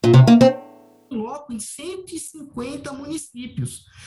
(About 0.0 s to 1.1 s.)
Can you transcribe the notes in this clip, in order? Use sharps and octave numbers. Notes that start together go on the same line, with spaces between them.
A#2
C3
A#3
C4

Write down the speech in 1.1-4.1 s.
loco em 150 municípios.